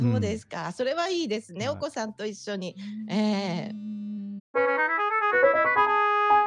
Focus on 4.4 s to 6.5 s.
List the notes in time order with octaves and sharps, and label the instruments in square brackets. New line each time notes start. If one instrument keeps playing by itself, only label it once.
[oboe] C#4 [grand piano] B4
[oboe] C#4
D#4
E4
G#4
A4
G#4
[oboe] F#4 [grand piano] B4
[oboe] E4 [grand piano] C#5
[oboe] E4 [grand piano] D#5
[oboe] B4 [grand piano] C#6
[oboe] G#4 [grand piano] B5
[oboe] G#4 [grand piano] A5
[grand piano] G#5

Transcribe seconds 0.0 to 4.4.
そうですか。うん、それはいいですね。お子さんと一緒に。ええー